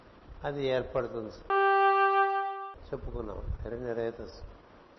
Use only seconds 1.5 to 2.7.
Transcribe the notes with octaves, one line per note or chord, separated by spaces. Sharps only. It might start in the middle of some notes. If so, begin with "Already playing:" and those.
Already playing: G4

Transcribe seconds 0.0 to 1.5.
అది ఏర్పడుతుంది.